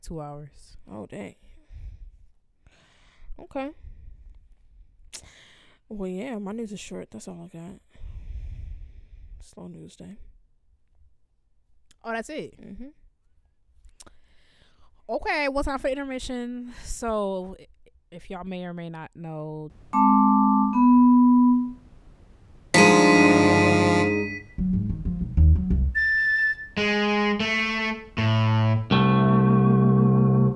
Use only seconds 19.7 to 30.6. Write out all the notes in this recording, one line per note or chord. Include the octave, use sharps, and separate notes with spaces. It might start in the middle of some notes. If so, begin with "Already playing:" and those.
G#3 C4 A5 D6
B3 B5
G2 D3 F3 G#3 D#4 B6 D#7
F#3
G#2
D#3
F3
B1
D#2
F#3
C2
A6
G#3
A3
A2
C2 A3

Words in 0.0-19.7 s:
two hours. Oh dang. Okay. Well, yeah, my news is short. That's all I got. Slow news day. Oh, that's it. Mm-hmm. Okay, well, time for intermission. So, if y'all may or may not know,